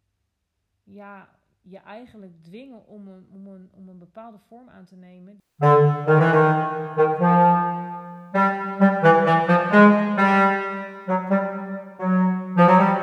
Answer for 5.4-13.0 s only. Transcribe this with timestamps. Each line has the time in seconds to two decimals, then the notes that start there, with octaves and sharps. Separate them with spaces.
5.61 D3
6.07 D#3
6.20 E3
6.33 D#3
6.97 D#3
7.20 F3
8.34 G3
8.80 G3
9.03 E3
9.26 E3
9.48 F3
9.71 G#3
10.17 G3
11.08 F#3
11.31 G3
11.99 F#3
12.57 F3
12.68 F#3
12.79 G3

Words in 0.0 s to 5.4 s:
ja, je eigenlijk dwingen om een, om, een, om een bepaalde vorm aan te nemen